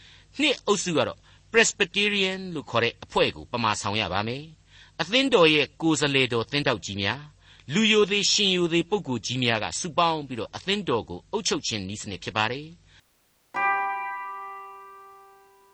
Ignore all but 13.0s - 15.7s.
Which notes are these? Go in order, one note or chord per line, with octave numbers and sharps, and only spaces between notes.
G4 B5